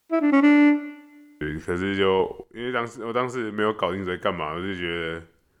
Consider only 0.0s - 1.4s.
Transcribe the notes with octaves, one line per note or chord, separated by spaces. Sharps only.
E4
D4
C#4
D4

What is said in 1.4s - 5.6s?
可是就因为当时我当时没有搞清楚在干嘛，我就觉得